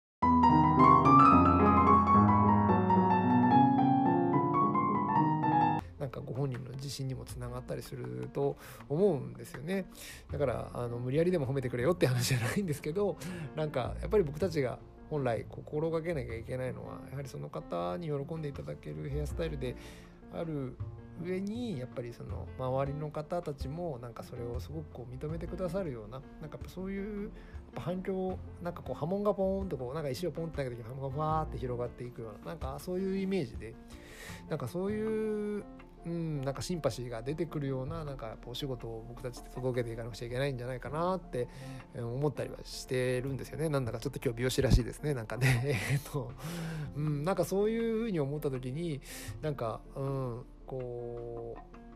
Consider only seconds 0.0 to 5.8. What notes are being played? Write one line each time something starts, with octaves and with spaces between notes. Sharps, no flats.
E2 B5
A#5
D#3
B5
C3 C6
C#6
C#3 D6
E6
D#6
F2
E6
G#3
D#6
C6
G#3 C#6
C#6
G#2
B5
G#3
A#5
F#3 A5
A#5
F#3
A5
B2
A5
A5
C#3 G#5
C#3 G5
F3 A5
D3 B5
C#6
G#3
C6
G#3
B5
A5
D#3 A#5
D#3 A5
G#5
A5